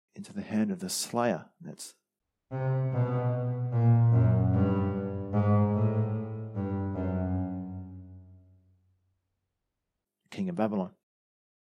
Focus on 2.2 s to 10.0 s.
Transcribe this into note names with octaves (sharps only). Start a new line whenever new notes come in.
C3
B2
A#2
F#2
G2
G#2
A2
G2
F#2